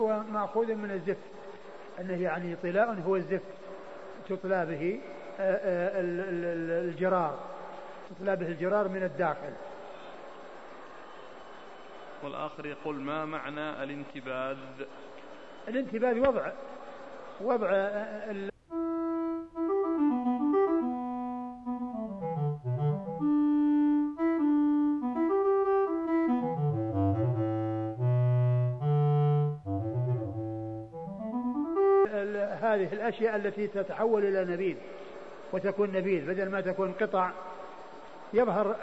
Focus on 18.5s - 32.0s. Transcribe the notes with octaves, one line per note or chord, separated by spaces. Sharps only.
E4
E4
G4
E4
D4
B3
B3
D4
G4
E4
B3
B3
B3
A3
G3
E3
D3
B2
D3
G3
E3
D4
E4
D4
B3
E4
G4
G4
G4
E4
E4
B3
E3
D3
A2
G2
A2
B2
A2
B2
D3
G2
A2
B2
B2
A2
G2
A2
E3
G3
A3
B3
B3
D4
E4
G4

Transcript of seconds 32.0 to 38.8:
ال هذه الأشياء التي تتحول إلى نبيذ وتكون نبيذ بدل ما تكون قطع يظهر